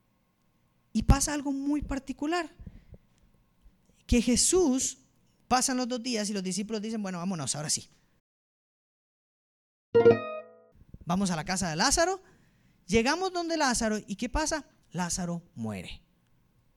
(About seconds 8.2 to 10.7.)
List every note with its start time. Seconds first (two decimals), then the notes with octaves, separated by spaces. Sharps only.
9.95 A#4
10.00 F4
10.05 A#4
10.10 D#5